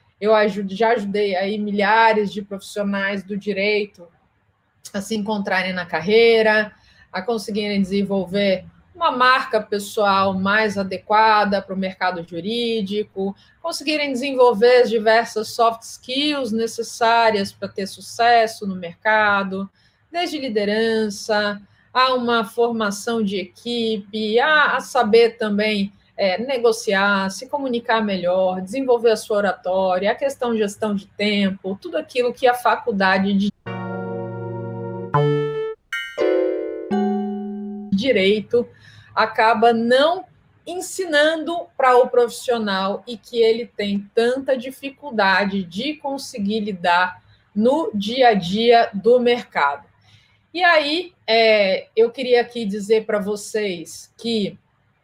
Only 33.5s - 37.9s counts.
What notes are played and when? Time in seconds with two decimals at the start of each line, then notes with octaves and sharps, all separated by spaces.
33.66 A#2 F#3 A#4
35.14 D3 A4
35.92 F6 G6 A#6 C7 C#7 F#7
36.18 E4 F#4 A4 B4 C5 D5
36.91 G#3 G4 F#5